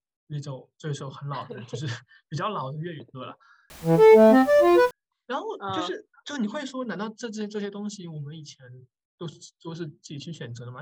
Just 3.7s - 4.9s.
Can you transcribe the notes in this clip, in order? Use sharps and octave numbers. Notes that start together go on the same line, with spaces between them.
E3
A4
A3
C4
D5
F4
B4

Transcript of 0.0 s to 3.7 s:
那种这首很老的，就是比较老的粤语歌了。